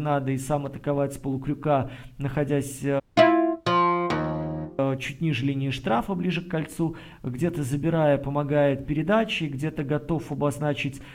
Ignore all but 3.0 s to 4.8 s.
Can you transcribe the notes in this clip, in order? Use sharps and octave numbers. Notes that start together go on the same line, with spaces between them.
E4 F4
F3
D#2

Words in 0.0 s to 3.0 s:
надо и сам атаковать с полукрюка, находясь